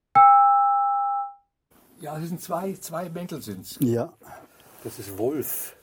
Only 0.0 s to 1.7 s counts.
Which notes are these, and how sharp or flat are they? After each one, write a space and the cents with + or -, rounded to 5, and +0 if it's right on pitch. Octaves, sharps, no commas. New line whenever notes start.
G5 +40 E6 +0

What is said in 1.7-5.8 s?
Ja, das sind zwei, zwei Mäntel sind's. Ja. Das ist Wolf.